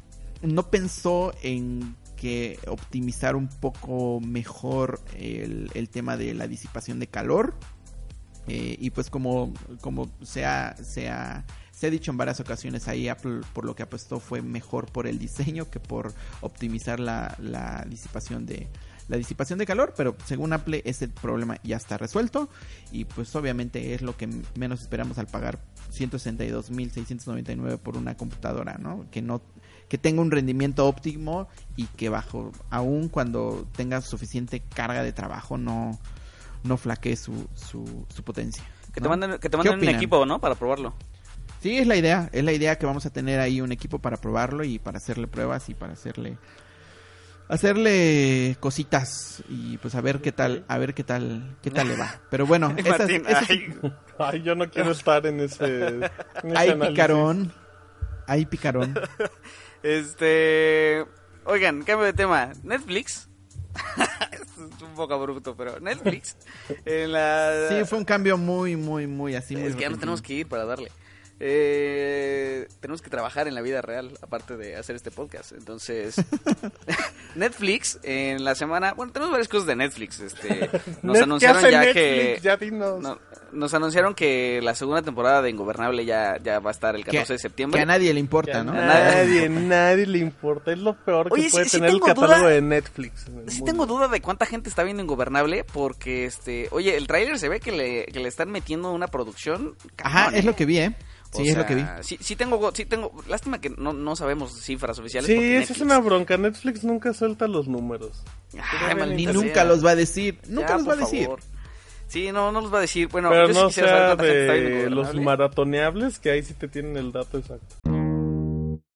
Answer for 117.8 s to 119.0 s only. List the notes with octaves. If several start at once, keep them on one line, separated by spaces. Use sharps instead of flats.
D#2 D#3